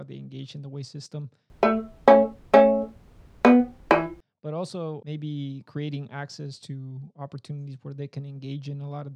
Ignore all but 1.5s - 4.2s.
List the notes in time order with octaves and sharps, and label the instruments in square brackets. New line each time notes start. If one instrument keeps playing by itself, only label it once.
[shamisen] A3
A3 C#4
A3 C#4
B3
E3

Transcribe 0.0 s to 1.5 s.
they engage in the waste system